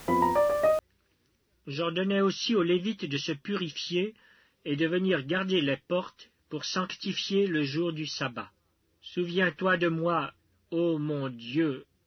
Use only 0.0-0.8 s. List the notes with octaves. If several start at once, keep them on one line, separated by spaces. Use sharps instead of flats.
F2 F3 B3 F4 B5
A#5
D5
D5
D#5